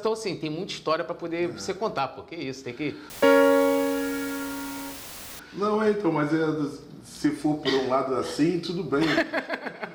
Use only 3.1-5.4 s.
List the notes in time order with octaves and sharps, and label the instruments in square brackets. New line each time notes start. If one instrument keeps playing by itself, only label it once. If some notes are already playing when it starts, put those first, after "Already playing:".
[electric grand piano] C#4 A#4 C#5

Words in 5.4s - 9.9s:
Não, é, então, mas é, se for por um lado assim, tudo bem.